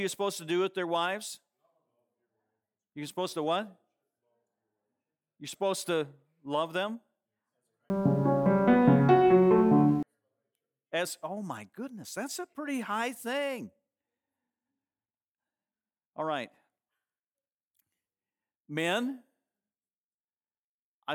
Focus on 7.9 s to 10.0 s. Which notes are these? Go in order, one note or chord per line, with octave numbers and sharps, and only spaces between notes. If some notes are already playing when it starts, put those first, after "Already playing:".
Already playing: G3
C#3
C#4
G3
B3
C#3
F#4
F#3
A3
D3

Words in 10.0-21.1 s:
As, oh my goodness, that's a pretty high thing. All right. Men, I